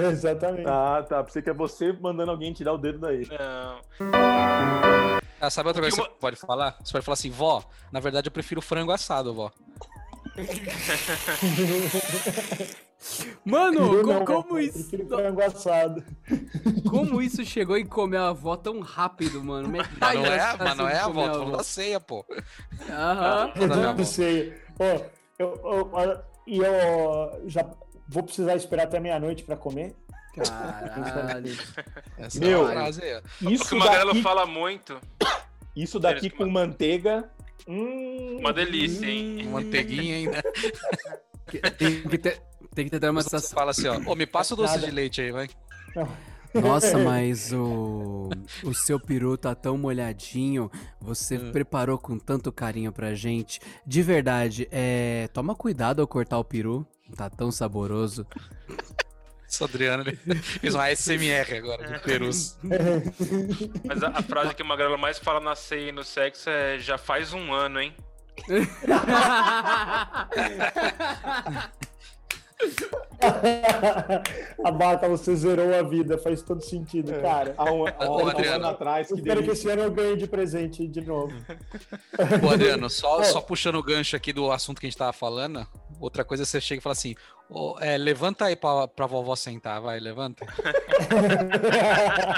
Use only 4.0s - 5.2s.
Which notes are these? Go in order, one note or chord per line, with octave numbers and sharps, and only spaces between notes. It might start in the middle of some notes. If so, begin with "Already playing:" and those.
Already playing: G3
B3 B4 D5
F#2
C#3
G3 B4 D5